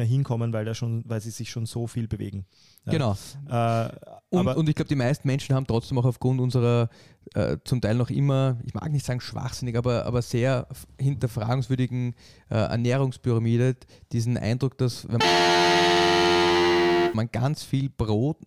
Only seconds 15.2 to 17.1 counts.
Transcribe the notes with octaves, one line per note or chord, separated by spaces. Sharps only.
F4 A4